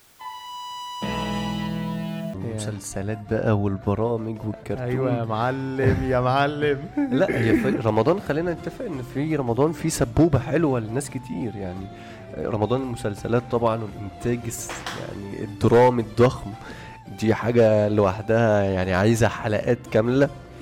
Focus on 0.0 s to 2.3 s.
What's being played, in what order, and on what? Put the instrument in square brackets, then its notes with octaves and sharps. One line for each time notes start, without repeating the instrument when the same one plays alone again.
[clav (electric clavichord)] A5 [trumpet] B5
[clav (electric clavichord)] B1 [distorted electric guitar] E3 [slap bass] G#3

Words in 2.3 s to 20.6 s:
المسلسلات بقى والبرامج والكرتون. أيوه يا معلم يا معلم. لا هي رمضان خلينا نتفق إن في رمضان في سبوبة حلوة لناس كتير يعني. رمضان المسلسلات طبعا والإنتاج يعني الدرامي الضخم دي حاجة لوحدها يعني عايزة حلقات كاملة.